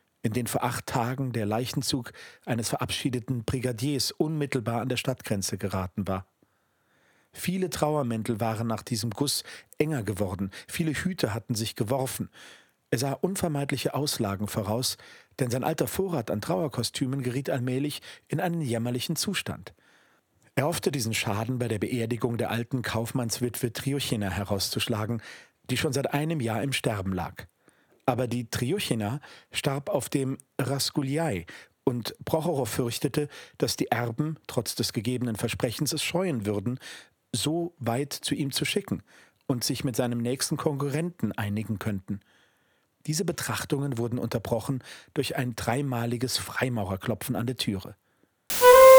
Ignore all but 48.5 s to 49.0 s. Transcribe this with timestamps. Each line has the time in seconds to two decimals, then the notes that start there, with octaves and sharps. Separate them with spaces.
48.63 B4
48.72 C5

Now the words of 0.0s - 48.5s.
in den vor acht Tagen der Leichenzug eines verabschiedeten Brigadiers unmittelbar an der Stadtgrenze geraten war. Viele Trauermäntel waren nach diesem Guss enger geworden, viele Hüte hatten sich geworfen. Er sah unvermeidliche Auslagen voraus, denn sein alter Vorrat an Trauerkostümen geriet allmählich in einen jämmerlichen Zustand. Er hoffte, diesen Schaden bei der Beerdigung der alten Kaufmannswitwe Triochina herauszuschlagen, die schon seit einem Jahr im Sterben lag. Aber die Triochina starb auf dem Raskuliai und Prochorow fürchtete, dass die Erben, trotz des gegebenen Versprechens, es scheuen würden, so weit zu ihm zu schicken und sich mit seinem nächsten Konkurrenten einigen könnten. Diese Betrachtungen wurden unterbrochen durch ein dreimaliges Freimaurerklopfen an der Türe.